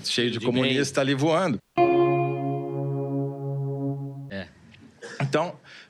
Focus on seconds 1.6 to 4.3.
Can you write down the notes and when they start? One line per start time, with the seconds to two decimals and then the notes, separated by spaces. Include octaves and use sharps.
1.78 C#3 F4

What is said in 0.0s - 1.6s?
Cheio de, de comunista ali voando.